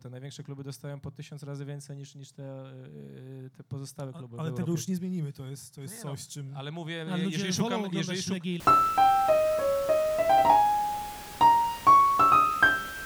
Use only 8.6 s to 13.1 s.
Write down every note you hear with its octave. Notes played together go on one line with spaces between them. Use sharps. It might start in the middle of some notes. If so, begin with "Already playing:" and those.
E6
G5
D#5
C#5
D#5
E5
G5
E5
A#5
G#5
A#5
C#6
E6
D#6
G6